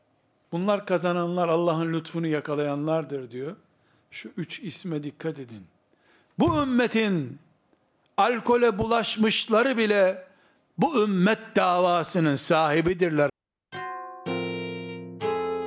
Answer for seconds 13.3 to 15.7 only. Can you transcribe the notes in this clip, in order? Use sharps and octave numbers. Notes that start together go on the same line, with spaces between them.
F4 F#4 C5
A2 F3 C4 F4 A#4
F2 G#3 E4 G#4 A4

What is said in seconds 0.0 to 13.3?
bunlar kazananlar Allah'ın lütfunu yakalayanlardır diyor. Şu üç isme dikkat edin. Bu ümmetin alkole bulaşmışları bile bu ümmet davasının sahibidirler.